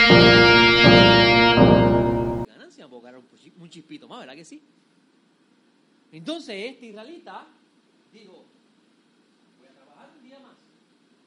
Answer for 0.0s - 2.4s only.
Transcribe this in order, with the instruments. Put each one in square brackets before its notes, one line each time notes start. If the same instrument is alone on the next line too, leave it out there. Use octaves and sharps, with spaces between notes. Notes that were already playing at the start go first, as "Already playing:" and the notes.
Already playing: [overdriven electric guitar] A#3
[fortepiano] C2 A#2 F3
C2 A#2 F3
C2 A#2 F3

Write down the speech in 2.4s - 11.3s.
ganancia, puedo ganar un, un chispito más, ¿verdad que sí? Entonces este israelita dijo, voy a trabajar un día más.